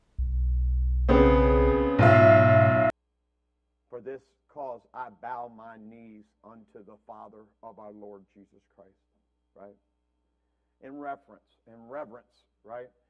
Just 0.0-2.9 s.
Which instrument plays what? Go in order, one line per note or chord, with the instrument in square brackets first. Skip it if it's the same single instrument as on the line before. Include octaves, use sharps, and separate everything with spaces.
[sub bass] B1
[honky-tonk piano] C#3 B3 C4
[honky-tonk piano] B1 F4 E5 [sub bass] G#2